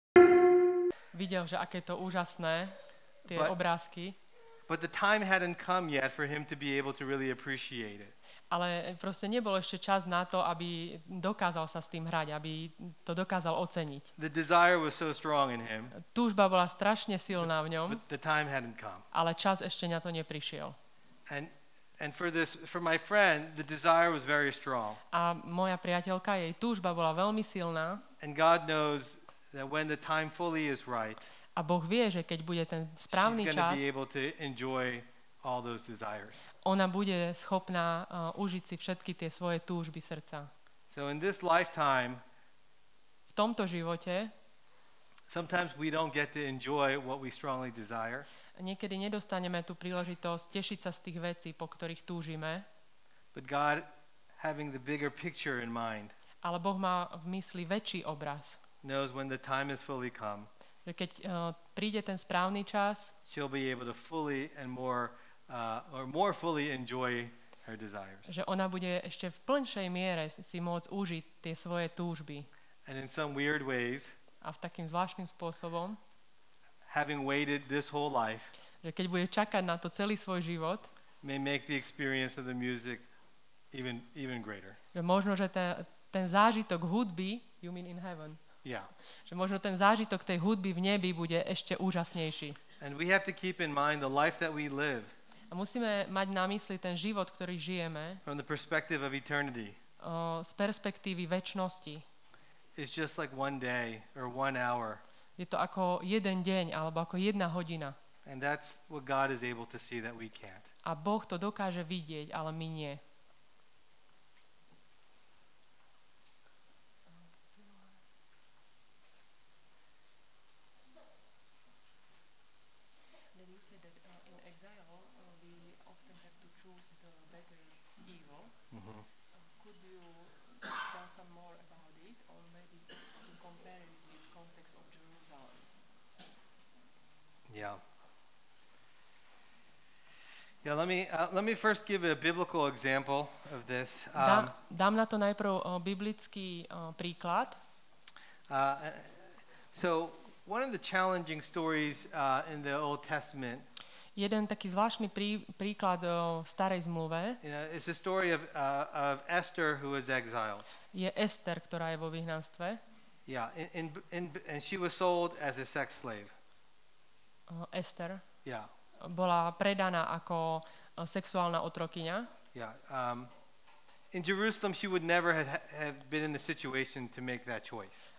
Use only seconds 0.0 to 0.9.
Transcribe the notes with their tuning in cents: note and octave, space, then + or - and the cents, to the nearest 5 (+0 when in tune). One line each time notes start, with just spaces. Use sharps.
F4 +40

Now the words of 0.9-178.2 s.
Videl, že aké to úžasné, tie But- obrázky, but the time hadn't come yet for him to be able to really appreciate it. ale proste nebol ešte čas na to, aby dokázal sa s tým hrať, aby to dokázal oceniť. The desire was so strong in him, Túžba bola strašne silná v ňom, but the time hadn't come. ale čas ešte na to neprišiel. And and for this for my friend, the desire was very strong. A moja priateľka, jej túžba bola veľmi silná And God knows that when the time fully is right, a Boh vie, že keď bude ten správny čas, be able to enjoy all those desires. Ona bude schopná uh, užiť si všetky tie svoje túžby srdca. So in this lifetime, V tomto živote sometimes we don't get to enjoy what we strongly desire. niekedy nedostaneme tú príležitosť tešiť sa z tých vecí, po ktorých túžime, But God, having the bigger picture in mind, ale Boh má v mysli väčší obraz. knows when the time is fully come, Že keď uh, príde ten správny čas, she'll be able to fully and more, uh, or more fully enjoy her desires. že ona bude ešte v plnšej miere si môcť užiť tie svoje túžby. And in some weird ways, A v takým zvláštnym spôsobom, having waited this whole life že keď bude čakať na to celý svoj život, may make the experience of the music even, even greater. že možno, že ten, ten zážitok hudby, you mean in heaven, Yeah. že možno ten zážitok tej hudby v nebi bude ešte úžasnejší. And we have to keep in mind the life that we live A musíme mať na mysli ten život, ktorý žijeme, from the perspective of eternity o, z perspektívy väčšnosti. Is just like one day or one hour. Je to ako jeden deň alebo ako jedna hodina. And that's what God is able to see that we can't. A Boh to dokáže vidieť, ale my nie. Then you said that uh, in exile uh, we often have to choose the better evil. Mhm. Uh, could you tell some more about it, or maybe to compare it with context of Jerusalem? Yeah. Yeah, let me, uh, let me first give a biblical example of this. Um, Dám, dám na to najprv uh, biblický uh, príklad. uh, so, one of the challenging stories uh, in the Old Testament Jeden taký zvláštny prí, príklad uh, v starej zmluve you know, is the story of, uh, of Esther who was exiled. je Ester, ktorá je vo vyhnanstve. Yeah, in, in, in, and she was sold as a sex slave. Uh, Ester Yeah, bola predaná ako uh, sexuálna otrokyňa. yeah. Um, in Jerusalem, she would never have, have been in the situation to make that choice.